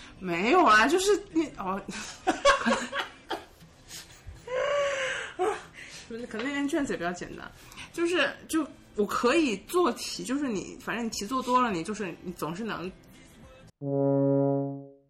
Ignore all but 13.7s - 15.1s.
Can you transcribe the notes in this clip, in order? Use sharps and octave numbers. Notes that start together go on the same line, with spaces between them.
C#3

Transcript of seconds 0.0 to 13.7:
没有啊，就是你哦，可能那篇卷子也比较简单，就是就我可以做题，就是你反正你题做多了，你就是你总是能